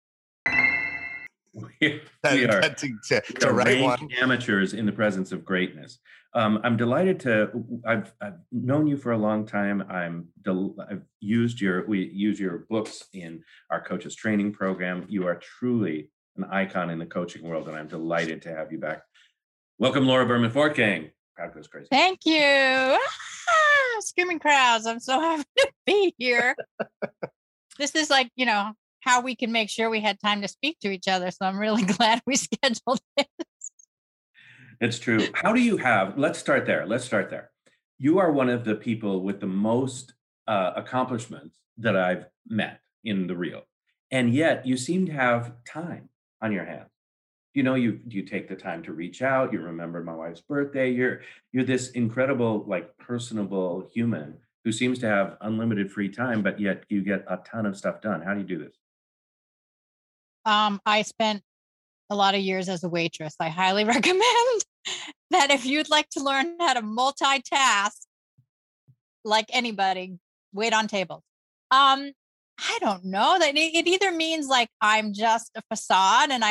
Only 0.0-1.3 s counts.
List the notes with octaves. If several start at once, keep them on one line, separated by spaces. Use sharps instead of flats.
B6
E7
C7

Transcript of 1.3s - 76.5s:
We, we are, to, to, we to are write rank one. amateurs in the presence of greatness. Um, I'm delighted to. I've I've known you for a long time. I'm. Del, I've used your. We use your books in our coaches training program. You are truly an icon in the coaching world, and I'm delighted to have you back. Welcome, Laura Berman Fortgang. Crowd goes crazy. Thank you. Ah, screaming crowds. I'm so happy to be here. this is like, you know, how we can make sure we had time to speak to each other. So I'm really glad we scheduled it. It's true. How do you have? Let's start there. Let's start there. You are one of the people with the most uh, accomplishments that I've met in the real, and yet you seem to have time on your hands. You know, you you take the time to reach out. You remember my wife's birthday. You're you're this incredible, like personable human who seems to have unlimited free time, but yet you get a ton of stuff done. How do you do this? Um, I spent a lot of years as a waitress. I highly recommend that if you'd like to learn how to multitask like anybody, wait on tables. Um, I don't know that it, it either means like I'm just a facade and I